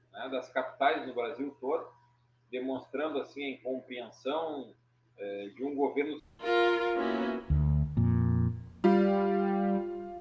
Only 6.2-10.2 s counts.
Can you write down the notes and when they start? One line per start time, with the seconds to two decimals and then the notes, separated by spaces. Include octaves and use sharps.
6.43 F4 A#4
6.95 A#3 B3 C#4 E4 F#4
7.50 D2
7.97 F2 A#2
8.84 G3 F4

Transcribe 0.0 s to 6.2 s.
né, das capitais no Brasil todo, demonstrando assim a incompreensão eh, de um governo